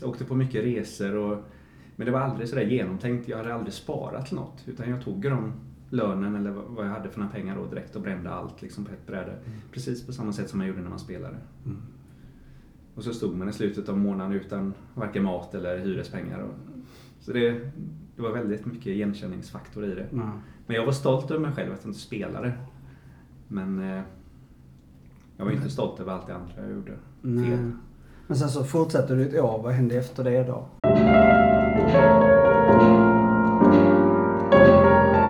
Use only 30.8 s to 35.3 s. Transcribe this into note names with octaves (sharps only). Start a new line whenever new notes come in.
E1 D2 C#3 G3 E5
F5
E5
F5
E5
E5
F1 E2 C#3 E3 A3 A4
C#5
A#4
C#5
A#4
A#1 A2 F3 C#4 F4 A#4
G2 F3 A#3 C#4
F1 F2 C#3 G3 C#5
A#4
A5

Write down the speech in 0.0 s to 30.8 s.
Jag åkte på mycket resor och men det var aldrig sådär genomtänkt. Jag hade aldrig sparat till något. Utan jag tog de lönen eller vad jag hade för några pengar då direkt och brände allt liksom på ett bräde. Mm. Precis på samma sätt som man gjorde när man spelade. Mm. Och så stod man i slutet av månaden utan varken mat eller hyrespengar. Och, så det, det var väldigt mycket igenkänningsfaktor i det. Mm. Men jag var stolt över mig själv att jag inte spelade. Men eh, jag var inte stolt över allt det andra jag gjorde fel. Men sen så fortsatte du ett år. Vad hände efter det då?